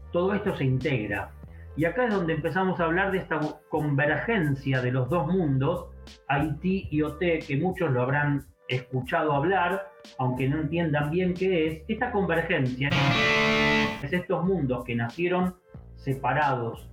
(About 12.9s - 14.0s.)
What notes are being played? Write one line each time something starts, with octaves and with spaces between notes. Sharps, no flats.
C#3 F3
A3 D4